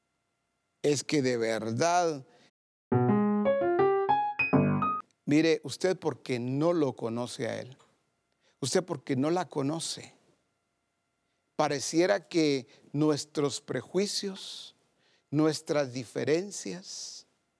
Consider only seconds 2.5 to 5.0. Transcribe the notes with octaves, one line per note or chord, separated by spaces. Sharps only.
B2
G#3
C#5
F4
G4
G#5
D#7
G1
D#6